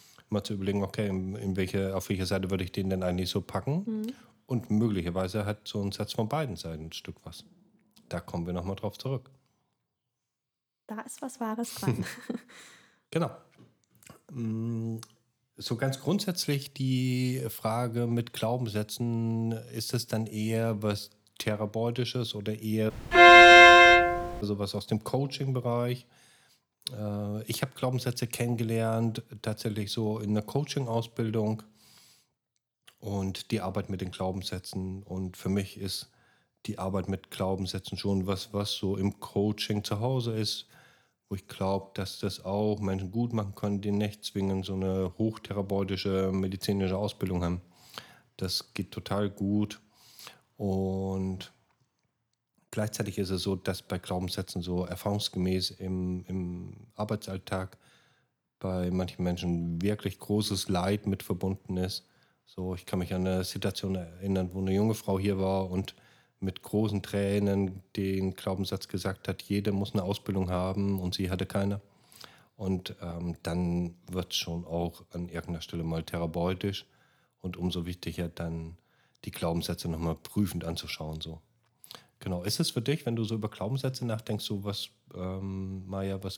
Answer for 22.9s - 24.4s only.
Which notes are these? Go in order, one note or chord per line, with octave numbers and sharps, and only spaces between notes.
F4 C5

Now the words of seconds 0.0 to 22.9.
mal zu überlegen, okay, in, welche, auf welche Seite würde ich den denn eigentlich so packen? Mhm. Und möglicherweise hat so ein Satz von beiden Seiten ein Stück was. Da kommen wir nochmal drauf zurück. Da ist was Wahres dran. genau. So ganz grundsätzlich die Frage mit Glaubenssätzen, ist es dann eher was Therapeutisches oder eher